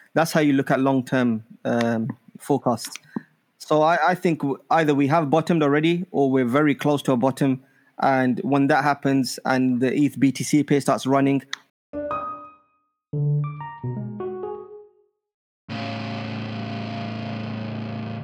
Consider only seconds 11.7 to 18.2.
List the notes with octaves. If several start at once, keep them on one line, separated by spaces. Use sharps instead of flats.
D4
D#6
D3
D6
A#5
B2
G#3
F#4
G#4
A2 C#3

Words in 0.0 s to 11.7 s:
That's how you look at long term um, forecasts. So I, I, think either we have bottomed already or we're very close to a bottom. And when that happens and the ETH BTC pair starts running,